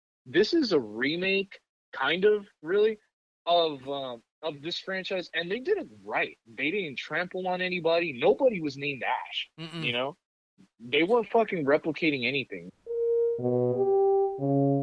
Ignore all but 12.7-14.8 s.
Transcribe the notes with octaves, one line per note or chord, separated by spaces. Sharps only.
A#4
B2
G4
C#3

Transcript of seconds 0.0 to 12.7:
this is a remake, kind of, really, of um, of this franchise, and they did it right. They didn't trample on anybody. Nobody was named Ash. Mm-mm. You know, they weren't fucking replicating anything.